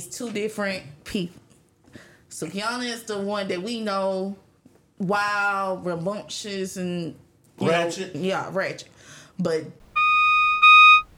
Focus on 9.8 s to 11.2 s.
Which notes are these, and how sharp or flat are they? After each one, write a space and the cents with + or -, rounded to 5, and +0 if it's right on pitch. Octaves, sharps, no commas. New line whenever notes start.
D#6 -5
D#6 +0